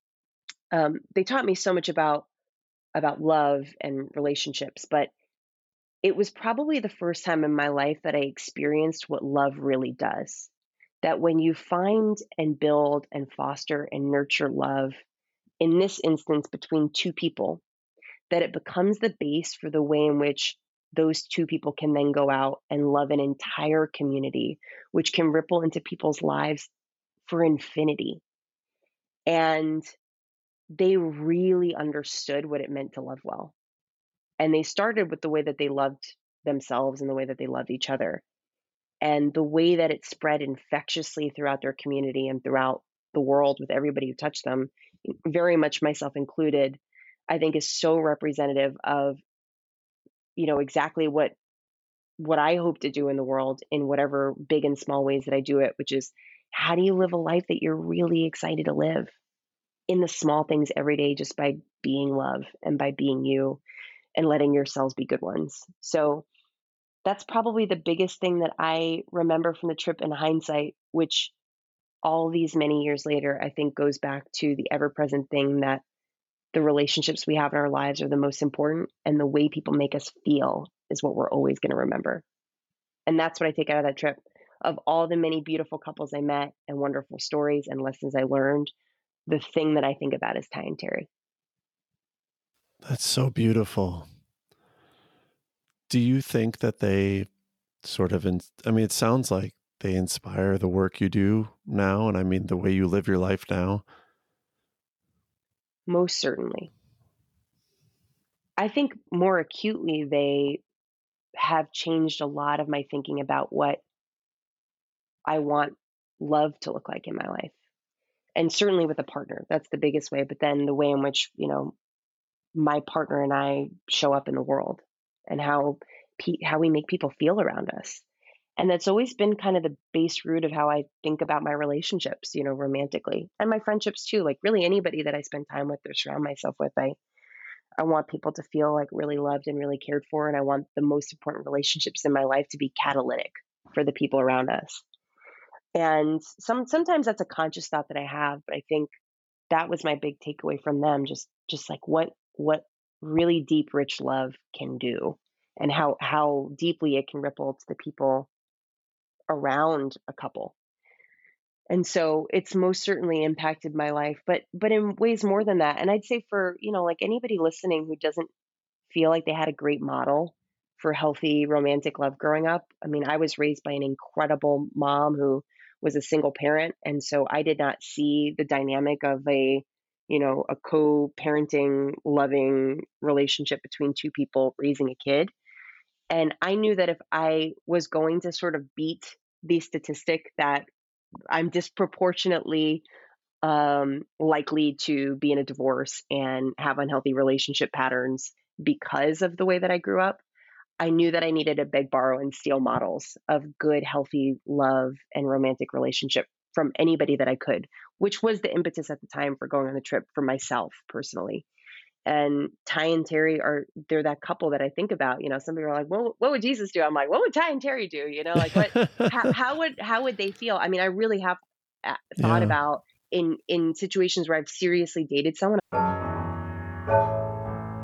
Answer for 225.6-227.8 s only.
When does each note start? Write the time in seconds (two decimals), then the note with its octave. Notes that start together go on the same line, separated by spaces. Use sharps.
225.72 F#2 F#3 G#4 B4 D#5 A5
225.86 F#2 F#3
226.01 E2 E3
226.15 E2 E3
226.87 A1 A2 G#4 C#5 E5 A5
227.45 A1 A2